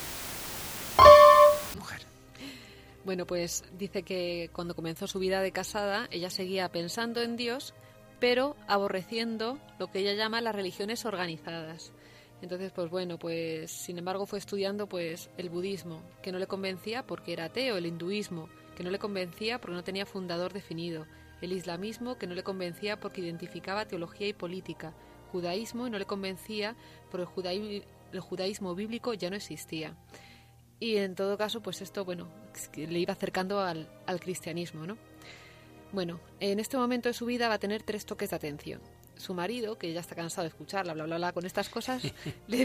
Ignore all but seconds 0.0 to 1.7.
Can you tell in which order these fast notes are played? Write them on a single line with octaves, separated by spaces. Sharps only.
C6 C#6 D5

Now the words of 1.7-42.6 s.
mujer. Bueno, pues dice que cuando comenzó su vida de casada, ella seguía pensando en Dios, pero aborreciendo lo que ella llama las religiones organizadas. Entonces, pues bueno, pues sin embargo fue estudiando pues el budismo, que no le convencía porque era ateo, el hinduismo, que no le convencía porque no tenía fundador definido, el islamismo, que no le convencía porque identificaba teología y política, judaísmo y no le convencía porque el judaísmo, el judaísmo bíblico ya no existía. Y en todo caso, pues esto, bueno, le iba acercando al, al cristianismo, ¿no? Bueno, en este momento de su vida va a tener tres toques de atención. Su marido, que ya está cansado de escucharla, bla, bla, bla, con estas cosas, le